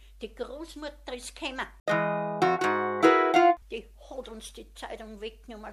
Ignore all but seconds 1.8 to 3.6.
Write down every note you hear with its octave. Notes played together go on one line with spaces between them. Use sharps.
E3 G#3 D#5
F2 F#4
G#2 F#4
E4 F#4 G#4 A#4 B4
F4 F5 F#5